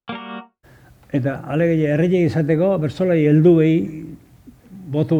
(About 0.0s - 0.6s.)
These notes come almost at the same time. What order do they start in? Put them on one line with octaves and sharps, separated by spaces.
A#3 G3 A#4 F#4